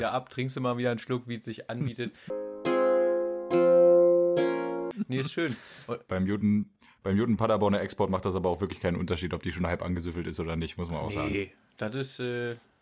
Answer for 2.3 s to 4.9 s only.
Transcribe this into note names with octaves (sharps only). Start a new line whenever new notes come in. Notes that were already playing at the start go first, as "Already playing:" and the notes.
Already playing: G#3 C4 D#4 G#4
G#3 C4 F4 G#4
F3 C4 F4
A#3 C#4 F4 A#4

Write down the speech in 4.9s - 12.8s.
Nee, ist schön. Und beim Juden, Beim Juten Paderborner Export macht das aber auch wirklich keinen Unterschied, ob die schon halb angesüffelt ist oder nicht, muss man auch sagen. Nee, das ist äh,